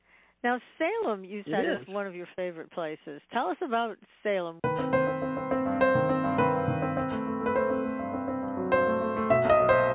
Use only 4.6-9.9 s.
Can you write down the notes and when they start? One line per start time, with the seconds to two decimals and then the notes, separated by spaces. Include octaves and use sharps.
4.64 D#3 B4
4.79 C4
4.93 D#3 C5
5.07 C4
5.22 C4
5.37 C4
5.51 C4
5.66 G2
5.80 G2 C5
5.95 D#3
6.09 C4
6.24 G2
6.38 D#3 B4
6.53 G2
6.68 D#3
6.82 C4
6.97 C4
7.12 A3
7.27 A3
7.41 A3
7.46 B4
7.55 A3 C5
7.70 C4
7.84 A3
7.99 G2
8.13 C4
8.28 C4
8.43 G2
8.57 F#3
8.72 G2 C5
8.87 A3
9.01 A3
9.16 A3
9.30 B2 E5
9.45 B1 D#5
9.60 F#3
9.69 C5